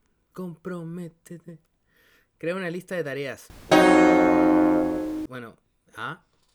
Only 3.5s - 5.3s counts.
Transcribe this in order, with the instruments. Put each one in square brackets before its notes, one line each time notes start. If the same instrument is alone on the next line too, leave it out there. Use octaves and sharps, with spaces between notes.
[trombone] F2 [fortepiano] F#3 C#5 G5 [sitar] D#4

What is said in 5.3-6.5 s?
Bueno, ah,